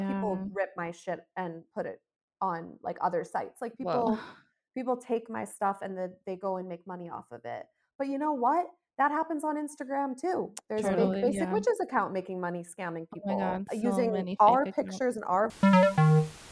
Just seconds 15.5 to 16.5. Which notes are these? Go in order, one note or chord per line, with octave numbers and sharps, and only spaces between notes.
G3
F#3
G3
D#3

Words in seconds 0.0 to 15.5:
People rip my shit and put it on like other sites. Like Whoa. people people take my stuff and then they go and make money off of it. But you know what? That happens on Instagram too. There's a Totally, big basic yeah. witches account making money scamming Oh people my god, so using our pictures and our